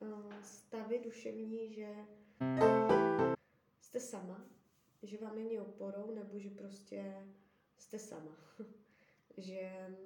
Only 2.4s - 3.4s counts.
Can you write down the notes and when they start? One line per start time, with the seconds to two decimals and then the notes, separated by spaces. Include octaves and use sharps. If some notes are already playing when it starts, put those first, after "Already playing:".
Already playing: C3
2.57 D#5
2.61 A3 A4 C5
2.89 E3 G4 B4
3.18 C3 A4 C5